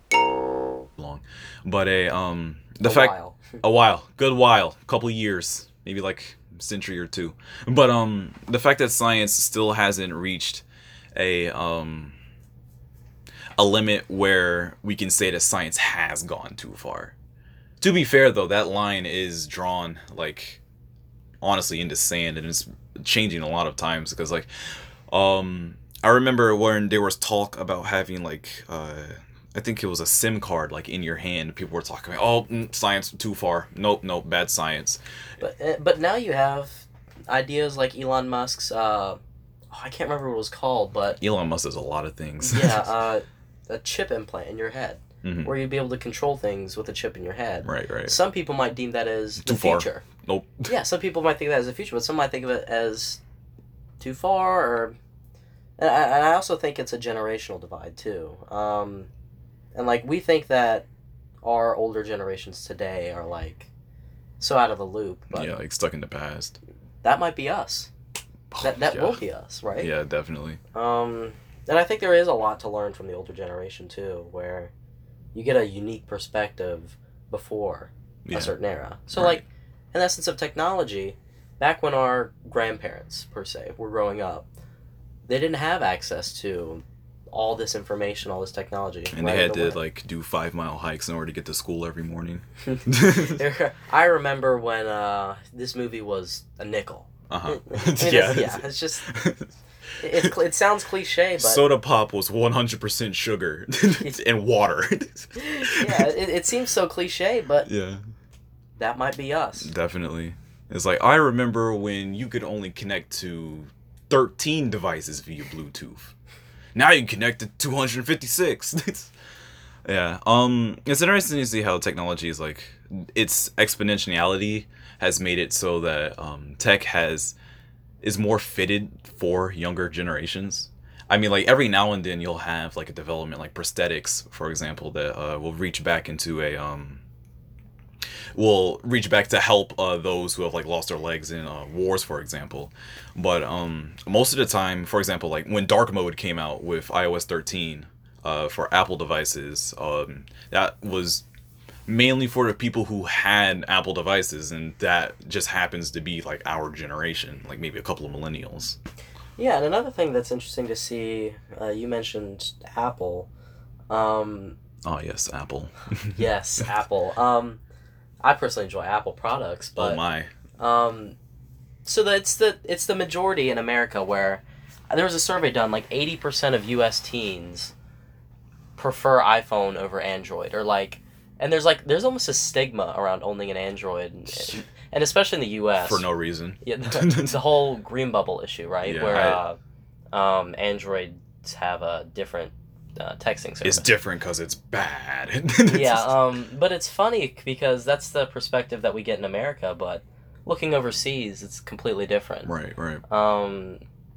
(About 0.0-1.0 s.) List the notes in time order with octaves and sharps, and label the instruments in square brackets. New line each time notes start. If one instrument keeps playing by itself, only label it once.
[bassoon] C2 [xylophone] A#5 C#7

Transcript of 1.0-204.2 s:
long. But a um, the A fact while. a while, good while, a couple years, maybe like century or two. But um, the fact that science still hasn't reached a um a limit where we can say that science has gone too far. To be fair though, that line is drawn like honestly into sand and it's changing a lot of times because like um I remember when there was talk about having like uh I think it was a SIM card like in your hand. People were talking about, oh, mm, science too far. Nope, nope, bad science. But uh, but now you have ideas like Elon Musk's. Uh, oh, I can't remember what it was called, but Elon Musk does a lot of things. yeah, uh, a chip implant in your head, Mhm. where you'd be able to control things with a chip in your head. Right, right. Some people might deem that as the Too far. future. Nope. yeah, some people might think of that as the future, but some might think of it as too far. Or and I, and I also think it's a generational divide too. Um, and like we think that our older generations today are like so out of the loop, but yeah, like stuck in the past. that might be us. That that yeah. will be us, right? Yeah, definitely. Um, and I think there is a lot to learn from the older generation too, where you get a unique perspective before Yeah. a certain era. So, Right. like, in essence of technology, back when our grandparents, per se, were growing up, they didn't have access to all this information, all this technology. And right they had to like do five mile hikes in order to get to school every morning. I remember when uh, this movie was a nickel. Uh huh. I mean, it's- yeah, it's just it, it, sounds cliche, but Soda pop was 100% sugar and water. yeah, it, it seems so cliche, but yeah, that might be us. definitely. It's like I remember when you could only connect to 13 devices via Bluetooth. Now you can connect to 256. yeah. Um it's interesting to see how technology is like its exponentiality has made it so that um tech has is more fitted for younger generations. I mean, like every now and then you'll have like a development, like prosthetics, for example, that uh, will reach back into a um, will reach back to help uh, those who have like lost their legs in uh, wars, for example. But um, most of the time, for example, like when dark mode came out with iOS 13 uh, for Apple devices, um, that was mainly for the people who had Apple devices, and that just happens to be like our generation, like maybe a couple of millennials. Yeah, and another thing that's interesting to see, uh, you mentioned Apple. Um, Oh yes, Apple. yes, Apple. Um, I personally enjoy Apple products, oh but my. um, so that it's the it's the majority in America where there was a survey done like eighty percent of U.S. teens prefer iPhone over Android, or like, and there's like there's almost a stigma around owning an Android, and, and especially in the U.S. For no reason. Yeah, the, the whole green bubble issue, right? Yeah, Where I- uh, um, Androids have a different uh, texting service. It's different because it's bad. yeah, um, but it's funny because that's the perspective that we get in America, but looking overseas, it's completely different. right, right. Um,